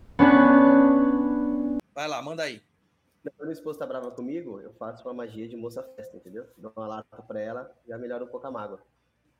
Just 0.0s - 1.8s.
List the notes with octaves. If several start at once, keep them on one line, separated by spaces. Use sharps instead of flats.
B3 C#4 D4 B4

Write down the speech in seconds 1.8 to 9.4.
Vai lá, manda aí. Quando minha esposa tá brava comigo, eu faço uma magia de moça festa, entendeu? Dou uma lata pra ela, já melhora um pouco a mágoa.